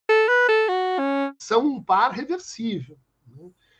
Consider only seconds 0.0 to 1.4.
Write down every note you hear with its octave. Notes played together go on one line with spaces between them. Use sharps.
A4
B4
A4
F#4
C#4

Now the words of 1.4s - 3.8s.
são um par reversível. Né?